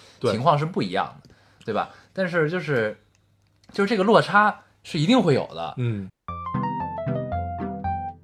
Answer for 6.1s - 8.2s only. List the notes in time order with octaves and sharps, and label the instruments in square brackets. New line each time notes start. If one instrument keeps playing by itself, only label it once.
[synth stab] F2 [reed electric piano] D6
[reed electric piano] C6
[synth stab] C3 D#3 G3 B3
[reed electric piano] A#5
[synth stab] F2 [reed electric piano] A5
[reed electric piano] E5
[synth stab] C3 D#3 G3 B3
[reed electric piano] D#5
[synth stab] F2 [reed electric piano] F5
[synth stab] C3 D#3 G3 B3
[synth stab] F2 [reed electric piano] G5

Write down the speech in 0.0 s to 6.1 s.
情况是不一样的，对吧？但是就是就是这个落差是一定会有的，嗯。